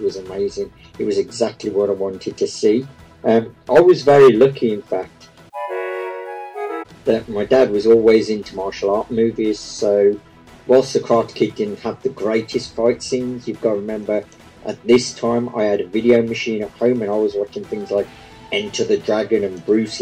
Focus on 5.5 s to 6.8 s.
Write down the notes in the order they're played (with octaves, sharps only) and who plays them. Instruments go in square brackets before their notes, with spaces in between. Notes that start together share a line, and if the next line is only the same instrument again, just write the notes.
[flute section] D5 F5 G#5 B5
F#4 A#4 C#5 E5
G#5
G#4 F5 F#5 G#5
E4 A4 A#4 F#5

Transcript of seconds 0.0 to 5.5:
was amazing. It was exactly what I wanted to see. Um, I was very lucky, in fact,